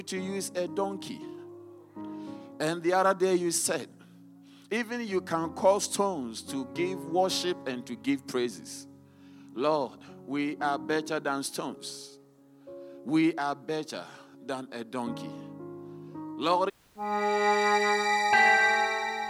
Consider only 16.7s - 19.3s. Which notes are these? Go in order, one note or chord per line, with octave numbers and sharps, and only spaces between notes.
G#3 G#5 A#6 B6 D7
A3 G4 G5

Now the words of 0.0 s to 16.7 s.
to use a donkey. And the other day you said, even you can cause stones to give worship and to give praises. Lord, we are better than stones. We are better than a donkey. Lord,